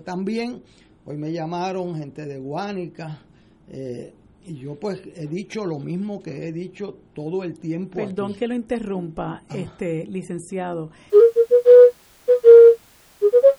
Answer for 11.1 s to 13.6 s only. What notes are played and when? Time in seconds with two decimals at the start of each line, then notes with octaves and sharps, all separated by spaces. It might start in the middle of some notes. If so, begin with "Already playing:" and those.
11.12 G#4
11.19 A#4
11.35 A#4
11.50 B4
11.65 B4
12.28 B4
12.44 A#4
13.21 G#4
13.32 B4
13.42 C#5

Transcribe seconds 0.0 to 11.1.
También hoy me llamaron gente de Guánica. Eh, y yo pues he dicho lo mismo que he dicho todo el tiempo. Perdón que lo interrumpa, este licenciado.